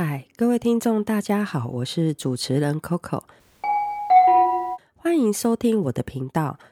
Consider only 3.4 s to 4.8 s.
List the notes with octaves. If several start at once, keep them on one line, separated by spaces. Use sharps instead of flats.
G#5
F#5
F4